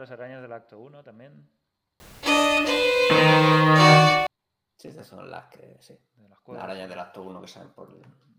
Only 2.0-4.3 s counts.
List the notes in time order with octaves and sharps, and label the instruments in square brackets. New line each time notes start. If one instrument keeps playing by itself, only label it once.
[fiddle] D4 D#5
B4 C5
[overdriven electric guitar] D#3
[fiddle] F#4 D5